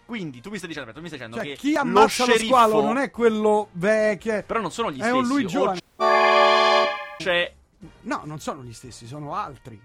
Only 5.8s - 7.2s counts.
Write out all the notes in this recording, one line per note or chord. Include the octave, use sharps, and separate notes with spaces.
A3 F#4 D5 G#5 C6 D6